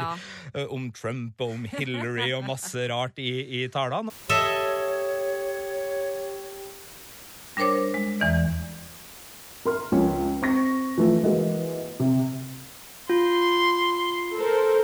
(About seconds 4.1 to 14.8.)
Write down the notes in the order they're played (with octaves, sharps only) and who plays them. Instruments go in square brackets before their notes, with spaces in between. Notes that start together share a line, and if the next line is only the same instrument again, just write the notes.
[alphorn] G4 [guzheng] A4 D#5 E5 [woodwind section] C#5
[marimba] G3 D4 A#4 C5 C#5 D6
G#3
E2 E3 D5
[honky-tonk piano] A#4 C6 F6
C#2 F3 C#4
C4 C#6 A#6
E3 F3 A3
E3 G#3 A#3 F#4
C3
[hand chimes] F4 [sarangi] C6
[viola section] A4 A#4 C5